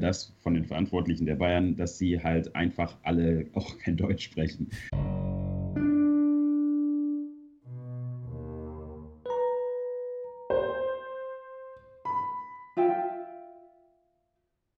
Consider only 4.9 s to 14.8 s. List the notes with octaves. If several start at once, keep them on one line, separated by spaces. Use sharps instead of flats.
F#1
D4
B2
D#2
B4 A#5
C5
B5
F4 E5 G5